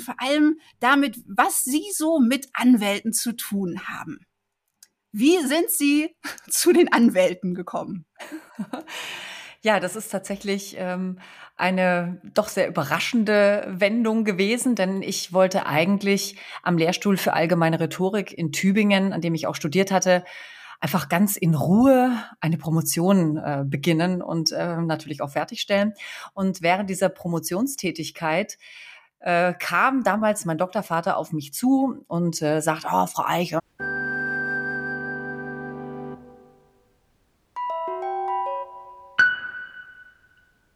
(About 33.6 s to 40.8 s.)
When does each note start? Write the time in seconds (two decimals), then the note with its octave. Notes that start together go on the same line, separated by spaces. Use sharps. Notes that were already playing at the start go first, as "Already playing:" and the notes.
33.80 D2 B3 G4 G6
37.56 B5
37.70 E5
37.88 F#4
38.02 G5
38.28 B5
38.46 C#5
39.19 F#6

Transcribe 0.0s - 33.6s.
vor allem damit, was Sie so mit Anwälten zu tun haben. Wie sind Sie zu den Anwälten gekommen? Ja, das ist tatsächlich ähm, eine doch sehr überraschende Wendung gewesen, denn ich wollte eigentlich am Lehrstuhl für allgemeine Rhetorik in Tübingen, an dem ich auch studiert hatte, einfach ganz in Ruhe eine Promotion äh, beginnen und äh, natürlich auch fertigstellen. Und während dieser Promotionstätigkeit äh, kam damals mein Doktorvater auf mich zu und äh, sagt, oh, Frau Eich,